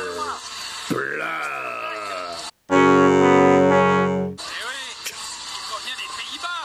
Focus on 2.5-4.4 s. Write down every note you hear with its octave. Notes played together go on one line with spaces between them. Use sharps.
F#2 C#3 F#3 C#4
B3
C#4